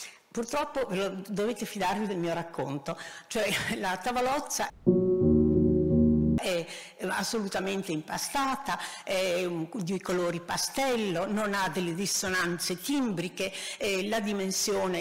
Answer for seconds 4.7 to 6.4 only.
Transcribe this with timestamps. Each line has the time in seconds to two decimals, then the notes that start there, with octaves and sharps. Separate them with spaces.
4.86 F#3
5.21 D#2
5.55 F#3
5.90 D#2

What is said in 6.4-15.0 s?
è assolutamente impastata, è di colori pastello, non ha delle dissonanze timbriche, la dimensione